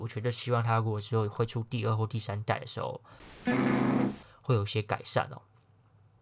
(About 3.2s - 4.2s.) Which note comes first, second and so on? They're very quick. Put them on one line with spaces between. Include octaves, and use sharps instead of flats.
B3 C3 G#2 E3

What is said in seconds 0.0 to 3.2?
我觉得希望它如果之后会出第二或第三代的时候，